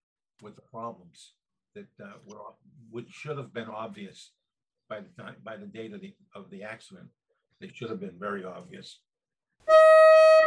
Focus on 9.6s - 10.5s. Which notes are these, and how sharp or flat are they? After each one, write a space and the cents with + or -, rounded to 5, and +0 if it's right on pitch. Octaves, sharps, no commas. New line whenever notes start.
D#5 +30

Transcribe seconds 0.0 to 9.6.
with the problems that uh, were, which should have been obvious by the time, by the date of the, of the accident. They should have been very obvious.